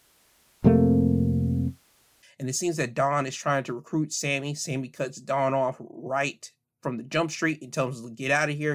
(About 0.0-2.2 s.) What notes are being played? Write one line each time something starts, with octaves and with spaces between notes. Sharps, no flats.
F2 C3 A3 A#3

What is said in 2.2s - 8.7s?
And it seems that Don is trying to recruit Sammy. Sammy cuts Don off right from the jump street and tells him to get out of here.